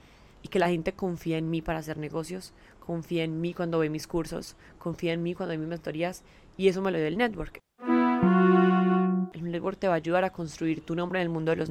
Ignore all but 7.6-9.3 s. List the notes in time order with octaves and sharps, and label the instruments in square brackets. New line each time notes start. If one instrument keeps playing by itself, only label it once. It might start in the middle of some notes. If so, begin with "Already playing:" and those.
[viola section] B3 E4
[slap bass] F#3 [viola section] F4 F#4